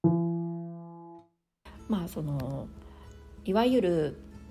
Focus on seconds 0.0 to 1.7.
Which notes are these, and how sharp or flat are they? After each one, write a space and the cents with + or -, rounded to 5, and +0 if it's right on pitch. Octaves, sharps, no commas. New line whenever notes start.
E3 +45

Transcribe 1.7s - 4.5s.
まあそのいわゆる